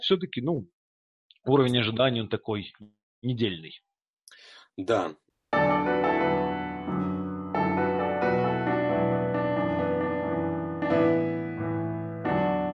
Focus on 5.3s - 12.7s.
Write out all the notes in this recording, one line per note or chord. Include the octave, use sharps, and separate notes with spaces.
E2 D3 F#3 A4 D5
A4 D5
F#4 B4
E4 A4
E2 D3 F#3 F#4 B4
F#2 D3 F#3
F#2 D3 F#3 E4 A4
F#4 B4
A4 D5
E2 B2 F#3 F#4 B4
E4 A4
D4 F#4
E2 B2 F#3 B3 E4
B3
D4
F#2 E3 D4
B3
D4
F#2 E3
D4
A2 E3 B3 E4
A2 E3
E2 D3 F#3 D4 F#4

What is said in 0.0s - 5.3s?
все-таки, ну, уровень ожиданий он такой недельный. Да,